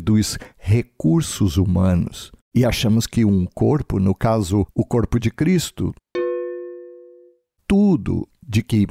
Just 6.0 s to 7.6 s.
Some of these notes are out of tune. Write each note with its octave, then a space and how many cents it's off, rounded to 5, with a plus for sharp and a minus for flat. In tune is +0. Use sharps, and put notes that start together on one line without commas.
F4 +25 B4 +0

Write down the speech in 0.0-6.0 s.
dos recursos humanos. E achamos que um corpo, no caso o corpo de Cristo,